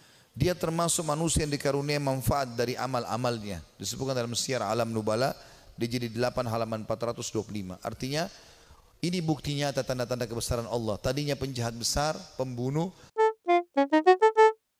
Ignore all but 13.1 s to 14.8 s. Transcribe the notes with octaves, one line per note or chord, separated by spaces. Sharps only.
A4
F4
C#4
D#4
F#4
A4
A4